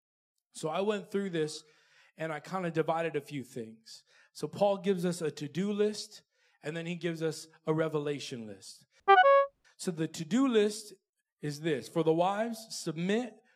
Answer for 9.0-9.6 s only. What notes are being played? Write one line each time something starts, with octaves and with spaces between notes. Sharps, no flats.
G4
F#5
C#5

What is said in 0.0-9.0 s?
So I went through this and I kind of divided a few things. So Paul gives us a to-do list and then he gives us a revelation list.